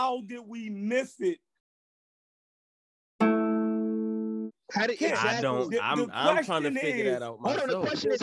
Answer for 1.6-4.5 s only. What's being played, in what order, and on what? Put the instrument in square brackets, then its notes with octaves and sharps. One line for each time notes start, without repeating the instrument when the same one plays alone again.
[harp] A3 E4